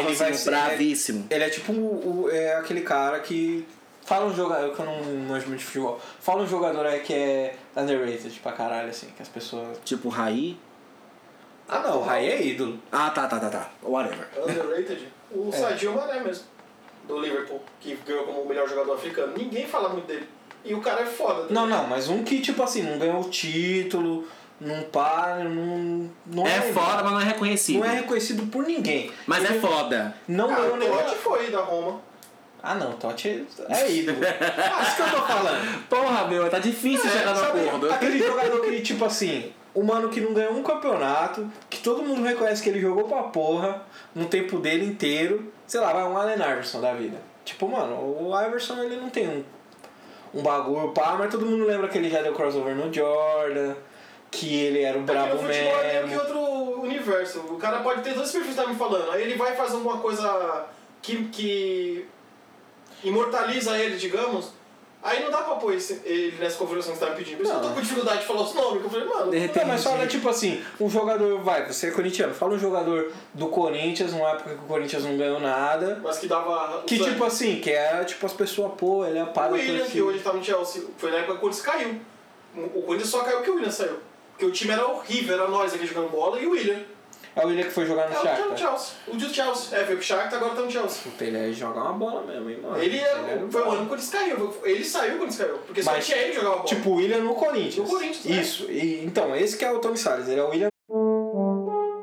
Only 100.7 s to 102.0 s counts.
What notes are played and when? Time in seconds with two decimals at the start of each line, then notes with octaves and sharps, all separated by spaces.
100.91 A3
101.33 G3
101.66 G#4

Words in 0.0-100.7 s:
Ele assim, vai ser- bravíssimo. Ele é tipo o, o- é aquele cara que. Fala um jogador que eu não manjo muito de futebol. Fala um jogador aí que é underrated pra caralho, assim, que as pessoas. Tipo, Raí. Ah não, o Rai é ídolo. Ah, tá, tá, tá, tá. Whatever. Underrated. O É. Sadio Mané mesmo. Do Liverpool. Que ganhou como o melhor jogador africano. Ninguém fala muito dele. E o cara é foda. Não, não, mas um que, tipo assim, não ganhou o título, não para, não. não É foda, mas não é reconhecido. Não é reconhecido por ninguém. Mas é Ele foda. Não Ah, ganhou o nenhum. Totti foi da Roma. Ah não, Totti é- é ídolo. ah, isso que eu tô falando. Porra, meu, tá difícil chegar no É, acordo. Aquele jogador que, tipo assim, o mano que não ganhou um campeonato, que todo mundo reconhece que ele jogou pra porra no tempo dele inteiro. Sei lá, vai um Allen Iverson da vida. Tipo, mano, o Iverson ele não tem um, um bagulho pá, mas todo mundo lembra que ele já deu crossover no Jordan, que ele era o brabo no futebol é meio que mesmo. outro universo. O cara pode ter os perfis que tá me falando. Aí ele vai fazer alguma coisa que, que imortaliza ele, digamos. Aí não dá pra pôr esse- ele nessa configuração que você tá me pedindo. Por isso eu tô com dificuldade de falar os nomes. Eu falei, mano, De repente- Não, mas fala tipo assim, um jogador, vai, você é corintiano, fala um jogador do Corinthians, numa época que o Corinthians não ganhou nada. mas que dava. Que sangue. tipo assim, que é tipo as pessoas, pô, ele é a pá O William, que hoje tá no Chelsea, foi na época que o Corinthians caiu. O Corinthians só caiu porque o William saiu. Porque o time era horrível, era nós aqui jogando bola e o William. É o William que foi jogar no É, o Shakhtar. Chelsea. O do Chelsea. É, veio pro Shakhtar, agora tá no Chelsea. Puta, ele é jogar uma bola mesmo, hein, mano. Ele, é, era foi o ano que o Corinthians caiu. Ele saiu quando Corinthians caiu. Porque só Mas, tinha ele jogava bola. Tipo, o William no Corinthians. No Corinthians, né? Isso. E, então, esse que é o Tony Salles, ele é o William